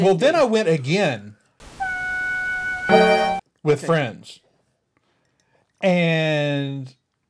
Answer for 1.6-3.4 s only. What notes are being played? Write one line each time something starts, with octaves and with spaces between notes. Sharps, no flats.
F#5
F#3 A3 D#5 G5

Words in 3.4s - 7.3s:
with friends, and